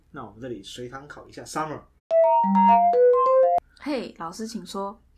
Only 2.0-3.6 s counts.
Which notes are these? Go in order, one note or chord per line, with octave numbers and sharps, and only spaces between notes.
E5
A#5
G3
A#5
F5
B4
C6
C5
F5